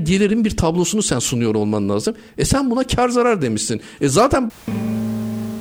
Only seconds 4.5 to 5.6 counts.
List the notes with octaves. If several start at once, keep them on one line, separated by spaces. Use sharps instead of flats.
A2 G3 A3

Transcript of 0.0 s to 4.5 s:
gelirin bir tablosunu sen sunuyor olman lazım. E sen buna kar zarar demişsin. E zaten